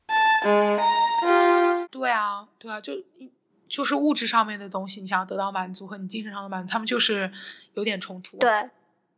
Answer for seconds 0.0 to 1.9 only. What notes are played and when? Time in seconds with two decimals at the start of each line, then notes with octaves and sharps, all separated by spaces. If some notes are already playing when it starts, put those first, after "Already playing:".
0.11 A5
0.44 G#3
0.80 A#5
1.24 F4 G4